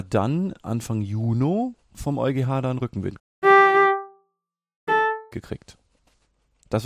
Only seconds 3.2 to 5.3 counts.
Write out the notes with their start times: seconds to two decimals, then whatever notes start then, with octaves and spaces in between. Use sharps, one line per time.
3.45 G4
4.88 A4